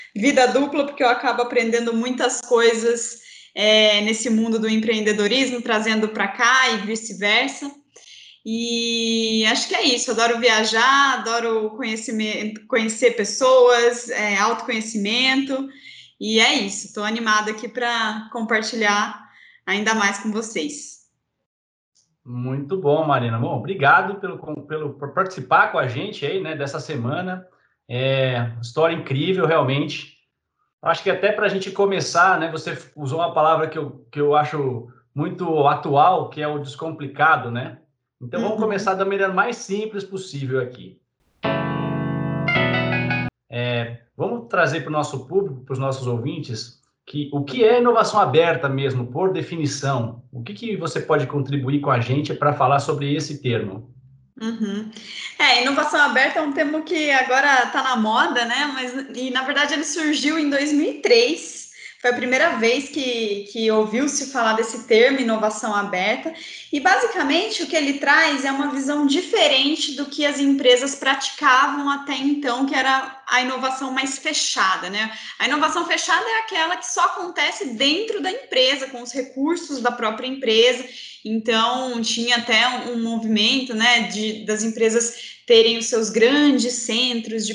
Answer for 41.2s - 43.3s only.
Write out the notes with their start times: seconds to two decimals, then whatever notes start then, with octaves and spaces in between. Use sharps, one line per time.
41.44 F#2 C#3 E3 A3
42.48 F5
42.55 E2 B2 F#3 B3 D4 E5 F#5
42.73 E5 F#5
42.92 F#5 G#5
43.10 F#5 G#5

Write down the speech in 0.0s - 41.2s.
vida dupla, porque eu acabo aprendendo muitas coisas é, nesse mundo do empreendedorismo, trazendo para cá e vice-versa. E acho que é isso. Adoro viajar, adoro conhecimento, conhecer pessoas, é, autoconhecimento. E é isso. Estou animada aqui para compartilhar ainda mais com vocês. Muito bom, Marina. Bom, obrigado pelo, pelo por participar com a gente aí, né, dessa semana. É, história incrível, realmente. Acho que até para a gente começar, né? Você usou uma palavra que eu, que eu acho muito atual, que é o descomplicado, né? Então vamos uhum. começar da maneira mais simples possível aqui.